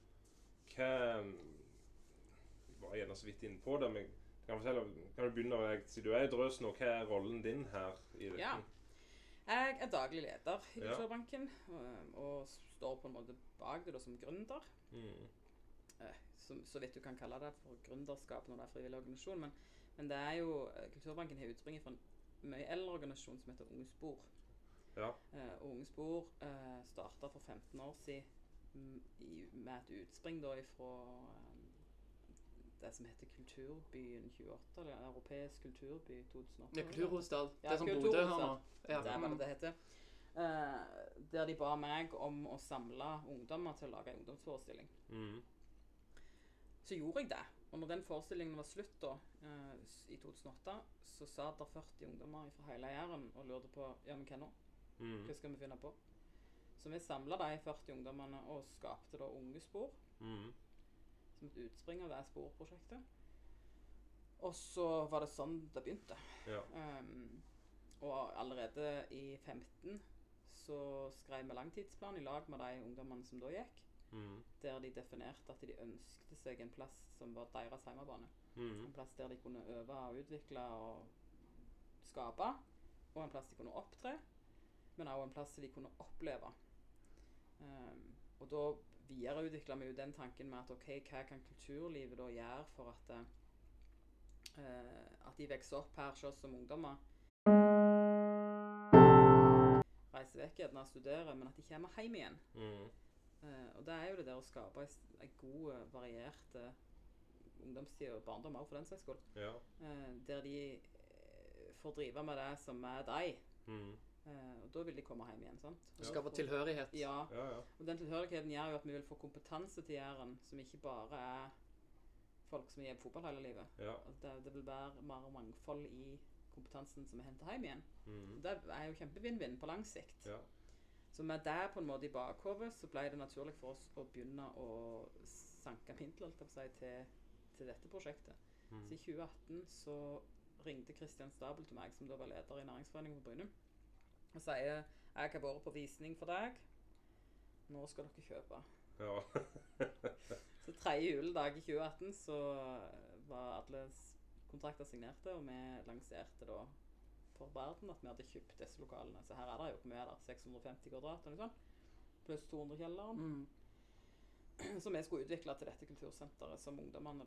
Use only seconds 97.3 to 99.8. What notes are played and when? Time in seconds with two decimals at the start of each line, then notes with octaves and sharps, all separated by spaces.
97.46 G#3
98.93 A#1 C3 A4